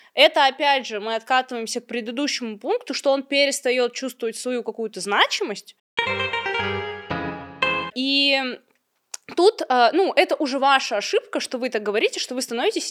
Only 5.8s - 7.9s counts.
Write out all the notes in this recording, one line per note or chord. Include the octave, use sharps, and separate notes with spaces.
A#4
G2 G3 C5
C5
A#4
G4
A#4
G2 G3 G#4
F2 C#3 E3 G#3
F2 C#3 E3 G#3 C5